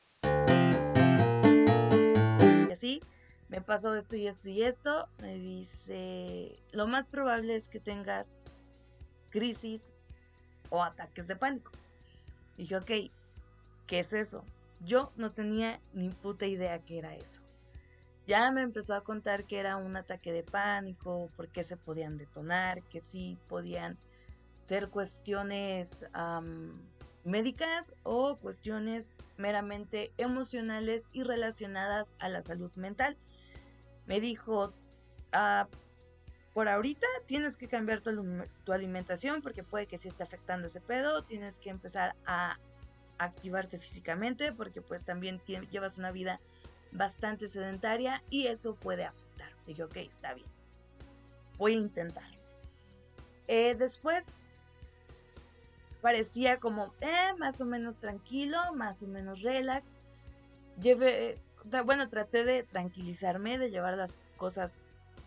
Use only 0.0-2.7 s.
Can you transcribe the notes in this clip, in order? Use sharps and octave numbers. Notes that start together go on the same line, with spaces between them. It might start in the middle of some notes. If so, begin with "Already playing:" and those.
D2
C3 F3
D2
C3 F3
A#2
A3 D4
A#2
A3 D4
A2
E3 G3 D4 G4